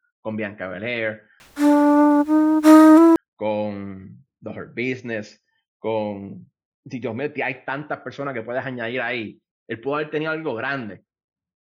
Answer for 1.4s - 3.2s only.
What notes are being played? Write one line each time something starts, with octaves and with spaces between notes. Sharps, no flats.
D4
D#4
D#4
E4